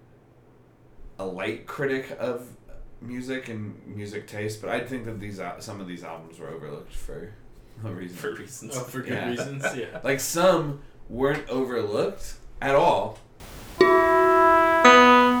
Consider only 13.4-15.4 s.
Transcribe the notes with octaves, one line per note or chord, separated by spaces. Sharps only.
E4 F#4
B3 D#6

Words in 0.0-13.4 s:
a light critic of music and music taste, but I think that these al- some of these albums were overlooked for no reason. For reasons. oh, for good Yeah. reasons. Yeah, like some weren't overlooked at all.